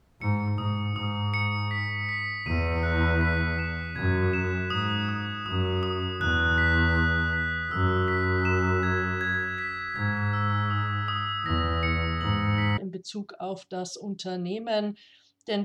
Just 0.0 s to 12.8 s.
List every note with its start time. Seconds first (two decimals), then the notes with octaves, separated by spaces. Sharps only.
0.21 G#2 C#7
0.58 G#2 D#6
0.96 G#2 D#6
1.34 C#7
1.71 B6
2.09 B6
2.46 E2 D#7
2.83 F#6
3.21 B6
3.59 E7
3.95 F#2 G#6
4.33 E7
4.70 G#2 D#6
5.09 D#6
5.46 F#2 D#6
5.83 D#6
6.21 E2 F#6
6.58 B6
6.96 F#6
7.33 B6
7.71 F#2 E6
8.08 B6
8.45 E7
8.83 G#6
9.21 G#6
9.58 B6
9.95 G#2 G#6
10.33 E6
10.70 D#6
11.08 D#6
11.45 E2 A#6
11.83 C#7
12.21 G#2 F#7
12.58 B6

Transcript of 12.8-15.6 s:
in Bezug auf das Unternehmen? Denn